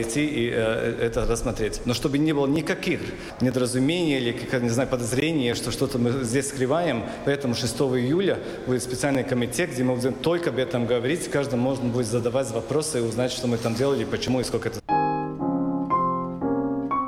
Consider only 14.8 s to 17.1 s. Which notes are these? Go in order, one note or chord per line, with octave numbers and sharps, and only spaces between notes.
D#3 G3 C4 G#5
C#3 F3 G#3 C4
C3 F3 C4 C6
C3 G3 A#3 C#4
C4 C#6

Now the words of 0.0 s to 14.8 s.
идти и э, это рассмотреть. Но чтобы не было никаких недоразумений или, как, не знаю, подозрений, что что-то мы здесь скрываем. Поэтому 6 июля будет специальный комитет, где мы будем только об этом говорить. Каждому можно будет задавать вопросы и узнать, что мы там делали, почему и сколько это